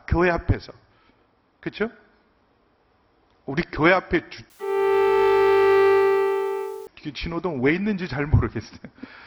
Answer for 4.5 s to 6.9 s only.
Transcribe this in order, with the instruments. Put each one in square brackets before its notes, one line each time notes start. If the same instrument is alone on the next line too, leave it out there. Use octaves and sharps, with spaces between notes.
[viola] G4 A4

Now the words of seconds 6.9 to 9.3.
신호등 왜 있는지 잘 모르겠어요.